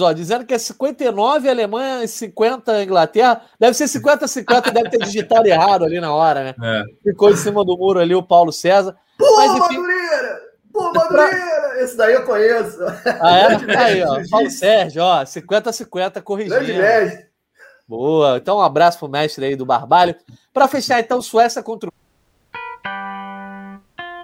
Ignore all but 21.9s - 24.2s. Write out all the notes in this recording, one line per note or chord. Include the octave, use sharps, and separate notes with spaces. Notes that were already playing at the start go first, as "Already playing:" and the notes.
A#4 B4
G3 B4 D5 G5
F4